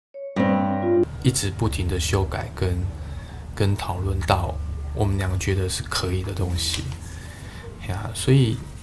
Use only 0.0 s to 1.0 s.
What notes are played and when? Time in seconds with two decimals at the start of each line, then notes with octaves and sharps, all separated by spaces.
0.14 C#5
0.36 G2 C4
0.82 F4